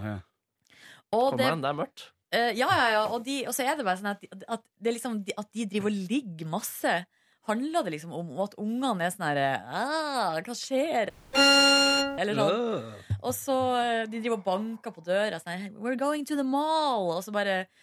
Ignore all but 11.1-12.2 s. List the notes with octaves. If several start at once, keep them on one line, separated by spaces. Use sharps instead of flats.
C#4 F6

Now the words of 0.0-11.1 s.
Oh, ja. Og det, igjen, det er mørkt. eh, ja, ja, ja. Og, de, og så er det bare sånn at, at, det er liksom, at de driver og ligger masse. Handler det liksom om at ungene er sånn her ah, Hva skjer?